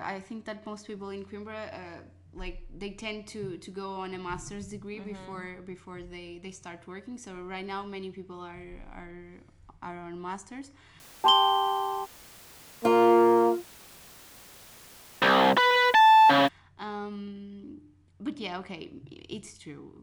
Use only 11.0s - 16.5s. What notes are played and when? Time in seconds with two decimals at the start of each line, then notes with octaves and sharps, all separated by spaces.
11.24 G4 A5 C6 G7
12.85 A#3 F4
15.22 C2
15.57 B4
15.94 A5
16.29 C#3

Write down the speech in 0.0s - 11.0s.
I think that most people in Coimbra, uh, like they tend to to go on a master's degree mm-hmm. before before they they start working. So right now, many people are are are on masters.